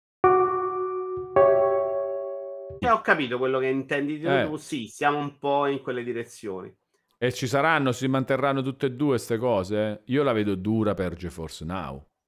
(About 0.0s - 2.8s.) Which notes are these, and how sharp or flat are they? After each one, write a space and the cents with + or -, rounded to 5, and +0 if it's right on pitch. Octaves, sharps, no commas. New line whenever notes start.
F#4 +0 D6 +0
G4 +0 C#5 +0 E5 +0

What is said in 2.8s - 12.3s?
Cioè, ho capito quello che intendi. Eh. Sì, siamo un po' in quelle direzioni. E ci saranno, si manterranno tutte e due queste cose? Io la vedo dura per GeForce Now,